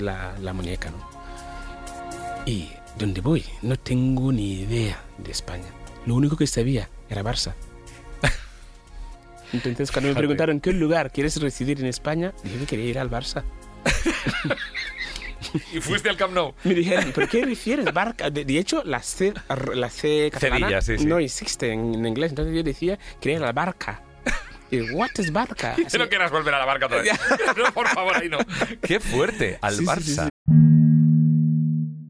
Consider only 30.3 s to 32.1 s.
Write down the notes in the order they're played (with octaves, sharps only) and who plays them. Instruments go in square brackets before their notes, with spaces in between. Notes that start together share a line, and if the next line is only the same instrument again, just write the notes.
[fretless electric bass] D#3 A#3